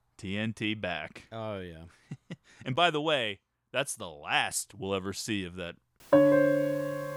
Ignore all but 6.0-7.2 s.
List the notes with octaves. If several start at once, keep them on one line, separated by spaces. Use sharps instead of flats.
D3 C#5
C5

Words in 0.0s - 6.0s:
TNT back. Oh yeah. And by the way, that's the last we'll ever see of that